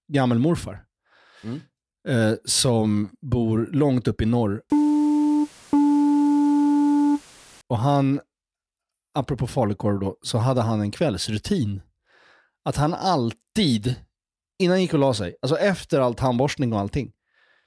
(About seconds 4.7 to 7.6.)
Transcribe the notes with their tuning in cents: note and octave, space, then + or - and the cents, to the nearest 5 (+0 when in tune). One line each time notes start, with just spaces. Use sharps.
D4 +20
D4 -20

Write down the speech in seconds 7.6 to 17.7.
Och han, apropå falukorv då, så hade han en kvällsrutin. Att han alltid, innan han gick och la sig, alltså efter all tandborstning och allting,